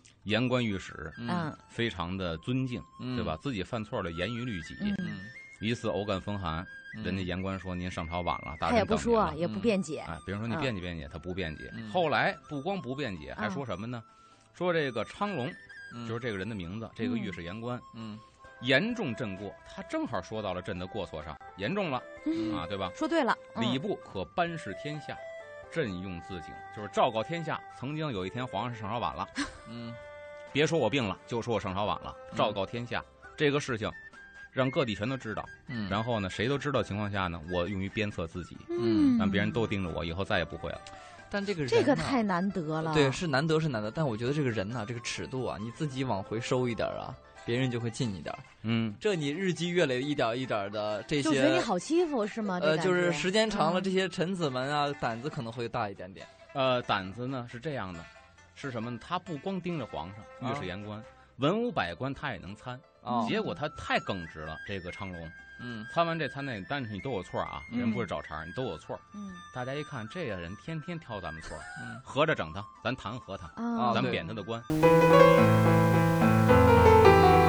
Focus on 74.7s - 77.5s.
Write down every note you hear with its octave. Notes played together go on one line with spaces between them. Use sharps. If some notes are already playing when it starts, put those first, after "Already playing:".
Already playing: D#3
E3 B4
B4
E3 C#5
C5
A2
E3
E3
A2
F2 B4
A#4
F2
A4
E3 G4
F#4
E3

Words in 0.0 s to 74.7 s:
言官御史嗯非常的尊敬，嗯对吧？？自己犯错了，严于律己。嗯，嗯，一次偶感风寒，嗯人家言官说您上朝晚了，大他也不说，了。也不辩解。哎，比如说你嗯辩解辩解，他不辩解。嗯后来不光不辩解，还说什么呢？说这个昌隆嗯就是这个人的名字，这个御史言官嗯严重朕过，他正好说到了朕的过错上，严重了嗯啊，对吧？说对了，嗯礼部可班示天下，朕用自警，就是昭告天下。曾经有一天皇上上朝晚了，嗯别说我病了，就说我上朝晚了，嗯昭告天下、这个事情，让各地全都知道。嗯，然后呢，谁都知道情况下呢，我用于鞭策自己，嗯让别人都盯着我，以后再也不会了。但这个人这个太难得了。对，是难得是难得，但我觉得这个人呐、这个尺度啊，你自己往回收一点儿啊，别人就会近一点儿。嗯，这你日积月累，一点一点的这些就觉得你，好欺负是吗？这呃，就是时间长了，嗯这些臣子们啊，胆子可能会大一点点。呃，胆子呢是这样的，是什么呢？他不光盯着皇上、啊御史言官，文武百官他也能参。哦结果他太耿直了，这个昌隆嗯参完这参那，但是你都有错啊，嗯人不是找茬儿，你都有错。嗯大家一看这个人天天挑咱们错，嗯合着整他，咱弹劾他，啊咱对贬他的官。